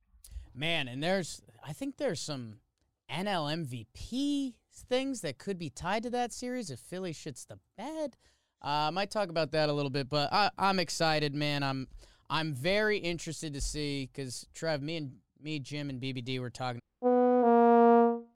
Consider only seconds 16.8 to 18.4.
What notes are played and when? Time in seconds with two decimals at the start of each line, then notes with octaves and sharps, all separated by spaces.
17.04 B3
17.43 A#3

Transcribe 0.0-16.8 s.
man, and there's I think there's some NL MVP things that could be tied to that series if Philly shits the bed. Uh, I might talk about that a little bit, but I, I'm excited, man. I'm I'm very interested to see because Trev, me and me, Jim, and BBD were talking